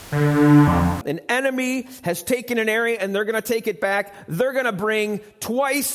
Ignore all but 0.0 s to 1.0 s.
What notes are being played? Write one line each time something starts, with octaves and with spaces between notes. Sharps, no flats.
D3
F2